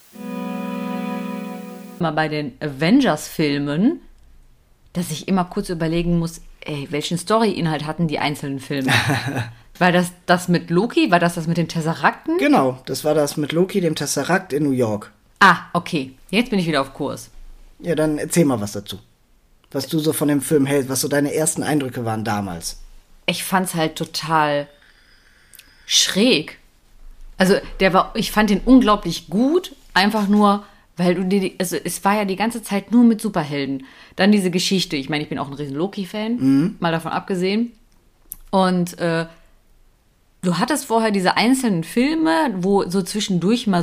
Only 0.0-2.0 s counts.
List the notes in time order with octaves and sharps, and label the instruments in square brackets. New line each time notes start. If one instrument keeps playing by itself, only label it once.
[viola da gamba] F#3 G#3 B3